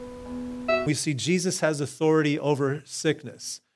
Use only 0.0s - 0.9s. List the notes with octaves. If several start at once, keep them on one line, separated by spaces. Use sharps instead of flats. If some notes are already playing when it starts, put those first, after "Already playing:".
Already playing: B3
E2
F#4 E5